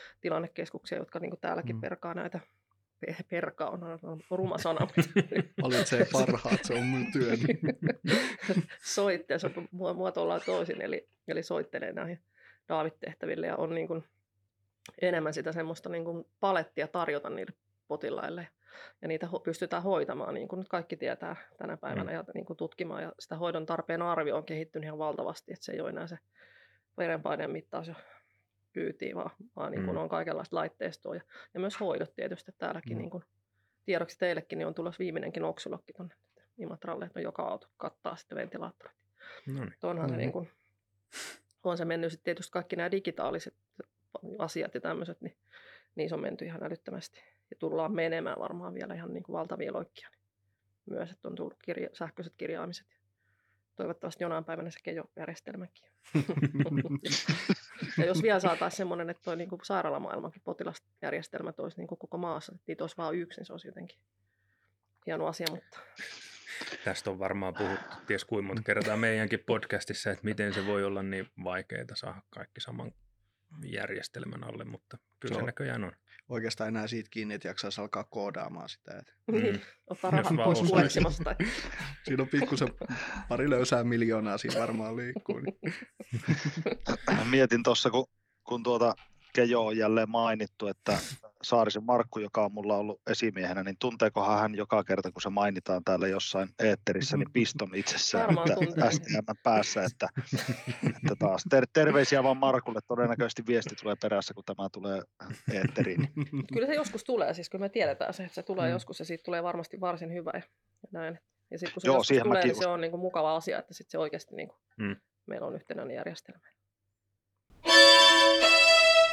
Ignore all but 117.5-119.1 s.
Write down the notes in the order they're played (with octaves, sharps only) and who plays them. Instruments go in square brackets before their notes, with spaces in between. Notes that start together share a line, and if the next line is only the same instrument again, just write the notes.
[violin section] E4 C#5 G6 A6
E5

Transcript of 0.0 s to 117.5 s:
tilannekeskuksia, jotka niin kuin täälläkin mm. perkaa näitä perka on, on ruma sana. Valitsee parhaat, se on mun työni. Soitteessa muotoillaan toisin, eli, eli soittelee näihin Daavit-tehtäville ja on niin kuin enemmän sitä semmoista niin kuin palettia tarjota niille potilaille. Ja niitä pystytään hoitamaan, niin kuin nyt kaikki tietää tänä päivänä, mm. ja niin kuin tutkimaan. Ja sitä hoidon tarpeen arvio on kehittynyt ihan valtavasti, että se ei ole enää se verenpaineen mittaus ja kyytiin, vaan, vaan niin kuin mm. on kaikenlaista laitteistoa. Ja, ja myös hoidot tietysti täälläkin. Mm. Niin kuin, tiedoksi teillekin niin on tulossa viimeinenkin oksulokki tuonne Imatralle, että no joka auto kattaa sitten ventilaattorit. No niin. Onhan se niin kuin, on se mennyt sitten tietysti kaikki nämä digitaaliset asiat ja tämmöiset, niin niissä on menty ihan älyttömästi. Ja tullaan menemään varmaan vielä ihan niin kuin valtavia loikkia. Niin myös, että on tullut kirja, sähköiset kirjaamiset toivottavasti jonain päivänä se kejo-järjestelmäkin. ja jos vielä saataisiin semmoinen, että tuo niin sairaalamaailmankin potilasjärjestelmät olisi niin kuin koko maassa, että niitä olisi vain yksin, niin se olisi jotenkin hieno asia, mutta... Tästä on varmaan puhuttu ties kuinka monta kertaa meidänkin podcastissa, että miten se voi olla niin vaikeaa saada kaikki saman järjestelmän alle, mutta kyllä se, se näköjään on. Oikeastaan enää siitä kiinni, että jaksaisi alkaa koodaamaan sitä. Että... Niin, mm. ottaa rahat pois kuoleksimasta. siinä on pikkusen pari löysää miljoonaa siinä varmaan liikkuu. Niin. Mietin tuossa, kun, kun tuota Kejo on jälleen mainittu, että Saarisen Markku, joka on mulla ollut esimiehenä, niin tunteekohan hän joka kerta, kun se mainitaan täällä jossain eetterissä, niin piston itsessään että STM päässä, että, että taas ter- terveisiä vaan Markulle, todennäköisesti viesti tulee perässä, kun tämä tulee eetteriin. Kyllä se joskus tulee, siis kyllä me tiedetään se, että se tulee mm. joskus ja siitä tulee varmasti varsin hyvä ja näin. Ja sitten kun se Joo, tulee, niin se on niin kuin mukava asia, että sitten se oikeasti niin kuin, mm. meillä on yhtenäinen järjestelmä.